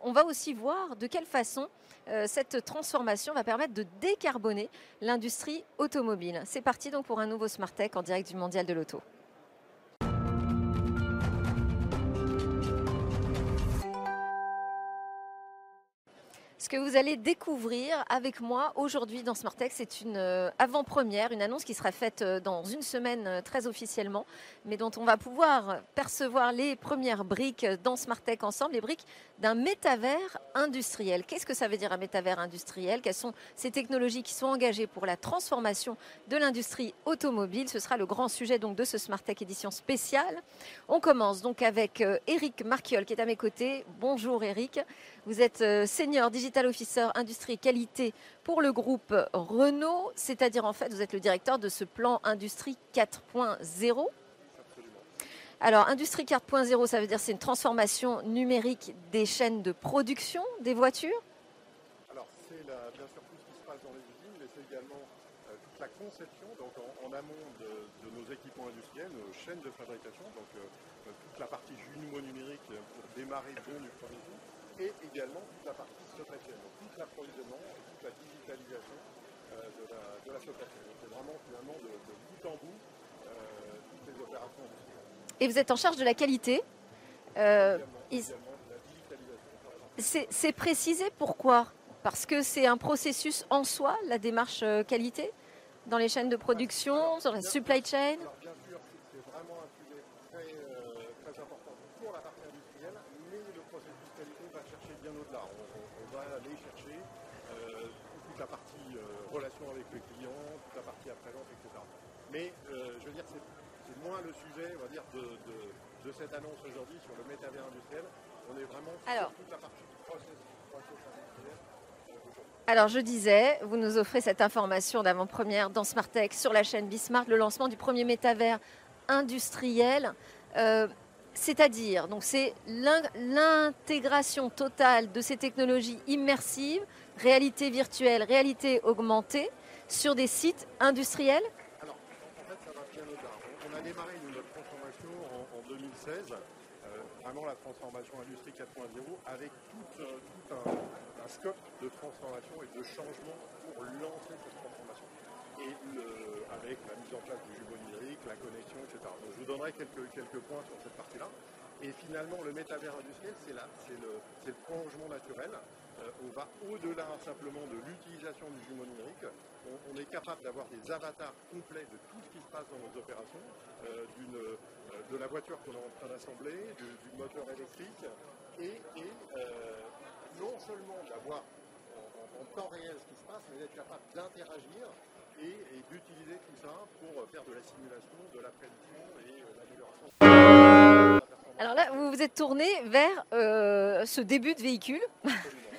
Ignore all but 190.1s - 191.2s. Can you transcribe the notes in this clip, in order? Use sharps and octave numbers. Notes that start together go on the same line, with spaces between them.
G2 G#3 A#4 C#5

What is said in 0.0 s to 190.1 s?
On va aussi voir de quelle façon euh, cette transformation va permettre de décarboner l'industrie automobile. C'est parti donc pour un nouveau Smart Tech en direct du Mondial de l'Auto. Ce que vous allez découvrir avec moi aujourd'hui dans Smartech, c'est une euh, avant-première, une annonce qui sera faite euh, dans une semaine euh, très officiellement, mais dont on va pouvoir percevoir les premières briques dans Smartech ensemble, les briques d'un métavers industriel. Qu'est-ce que ça veut dire un métavers industriel? Quelles sont ces technologies qui sont engagées pour la transformation de l'industrie automobile? Ce sera le grand sujet donc de ce Smartech édition spéciale. On commence donc avec Eric Marquiol qui est à mes côtés. Bonjour Eric, vous êtes senior digital Digital Officer Industrie Qualité pour le groupe Renault, c'est-à-dire en fait vous êtes le directeur de ce plan Industrie 4.0. Alors, Industrie 4.0, ça veut dire c'est une transformation numérique des chaînes de production des voitures. Alors, c'est bien sûr tout ce qui se passe dans les usines, mais c'est également euh, toute la conception, donc en, amont de, nos équipements industriels, nos chaînes de fabrication, donc euh, toute la partie numérique pour démarrer bon du premier et également toute la partie supply chain, donc toute l'approvisionnement et toute la digitalisation euh, de, la, de la. Donc c'est vraiment finalement de, de, bout en bout euh, toutes les opérations Et vous êtes en charge de la qualité euh, C'est précisé pourquoi? Parce que c'est un processus en soi, la démarche euh, qualité, dans les chaînes de production, sur la supply chain? La partie euh, relation avec le client, toute la partie après-vente, etc. Mais euh, je veux dire, c'est moins le sujet, on va dire, de, cette annonce aujourd'hui sur le métavers industriel. On est vraiment sur toute la partie du process, industriel. Alors je disais, vous nous offrez cette information d'avant-première dans Smartech sur la chaîne Bismart, le lancement du premier métavers industriel. Euh, c'est-à-dire, donc c'est l'intégration totale de ces technologies immersives, réalité virtuelle, réalité augmentée, sur des sites industriels. Alors, en fait, ça va bien au-delà. On a démarré notre transformation en, 2016, euh, vraiment la transformation Industrie 4.0, avec tout, euh, un, scope de transformation et de changement pour lancer cette transformation et avec la mise en place du jumeau numérique, la connexion, etc. Donc je vous donnerai quelques, points sur cette partie-là. Et finalement, le métavers industriel, c'est là, c'est le, prolongement naturel. Euh, on va au-delà simplement de l'utilisation du jumeau numérique. On, est capable d'avoir des avatars complets de tout ce qui se passe dans nos opérations, euh, euh, de la voiture qu'on est en train d'assembler, du, moteur électrique, et, non seulement d'avoir en, temps réel ce qui se passe, mais d'être capable d'interagir et, d'utiliser tout ça pour faire de la simulation, de la prédiction et euh, l'amélioration de